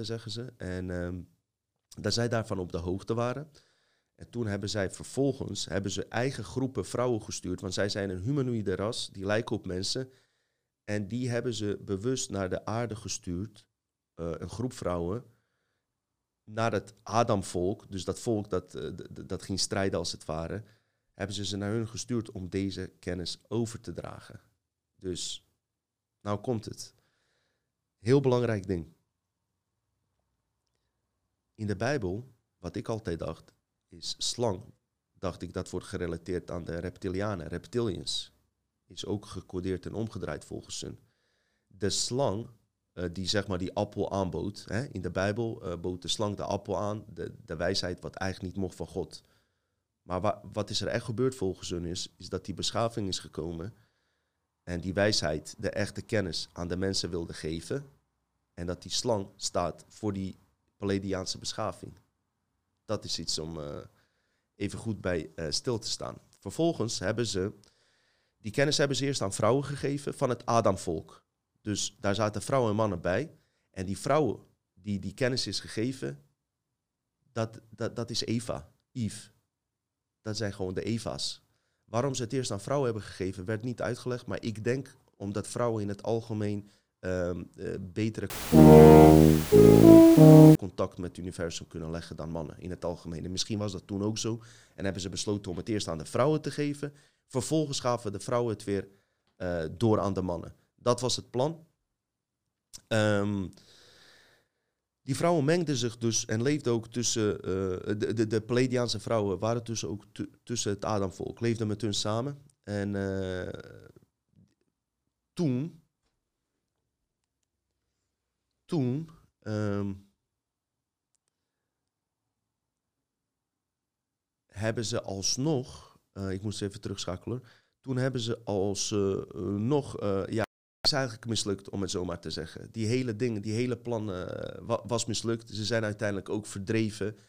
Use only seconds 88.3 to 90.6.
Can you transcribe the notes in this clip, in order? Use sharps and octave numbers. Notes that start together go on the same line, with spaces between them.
D#2 D#3 F3 A#3
A1 G#4
E4
G2 D#3 C#4 D#4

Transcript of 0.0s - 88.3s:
zeggen ze. En um, dat zij daarvan op de hoogte waren. En toen hebben zij vervolgens hebben ze eigen groepen vrouwen gestuurd, want zij zijn een humanoïde ras, die lijken op mensen. En die hebben ze bewust naar de aarde gestuurd, uh, een groep vrouwen, naar het Adamvolk, dus dat volk dat, uh, dat ging strijden als het ware, hebben ze ze naar hun gestuurd om deze kennis over te dragen. Dus, nou komt het. Heel belangrijk ding. In de Bijbel, wat ik altijd dacht, is slang. Dacht ik dat wordt gerelateerd aan de reptilianen, reptilians. Is ook gecodeerd en omgedraaid volgens hun. De slang, uh, die zeg maar die appel aanbood, hè, in de Bijbel uh, bood de slang de appel aan, de, de wijsheid wat eigenlijk niet mocht van God. Maar wa wat is er echt gebeurd volgens hun is, is dat die beschaving is gekomen en die wijsheid, de echte kennis aan de mensen wilde geven. En dat die slang staat voor die Palladiaanse beschaving dat is iets om uh, even goed bij uh, stil te staan. Vervolgens hebben ze, die kennis hebben ze eerst aan vrouwen gegeven van het Adamvolk. Dus daar zaten vrouwen en mannen bij. En die vrouwen die die kennis is gegeven, dat, dat, dat is Eva, Eve. Dat zijn gewoon de Eva's. Waarom ze het eerst aan vrouwen hebben gegeven, werd niet uitgelegd. Maar ik denk omdat vrouwen in het algemeen um, uh, betere